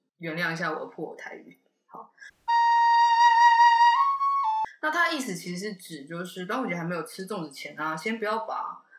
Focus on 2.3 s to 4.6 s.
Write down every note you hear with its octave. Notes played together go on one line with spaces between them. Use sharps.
A#5
C#6
C#6
A5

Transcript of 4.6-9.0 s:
那它意思其实是指就是端午节还没有吃粽子前啊，先不要把